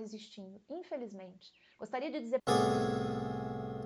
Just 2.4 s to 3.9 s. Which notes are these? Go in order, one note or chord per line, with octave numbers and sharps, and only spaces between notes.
C2 A2 B3 G#4 D5 G#5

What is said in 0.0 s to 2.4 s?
existindo, infelizmente. Gostaria de dizer